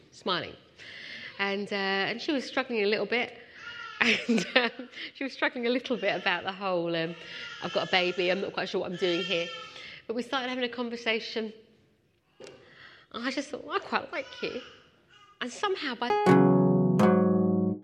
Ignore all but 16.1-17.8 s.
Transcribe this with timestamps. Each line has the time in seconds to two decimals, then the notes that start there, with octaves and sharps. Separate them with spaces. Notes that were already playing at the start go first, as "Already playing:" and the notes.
Already playing: G#4
16.26 E2 C#3 F#3
16.99 G#2 F#3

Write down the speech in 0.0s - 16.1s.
smiling. And, uh, and she was struggling a little bit. And um, she was struggling a little bit about the whole um, I've got a baby, I'm not quite sure what I'm doing here. But we started having a conversation. I just thought, well, I quite like you. And somehow, by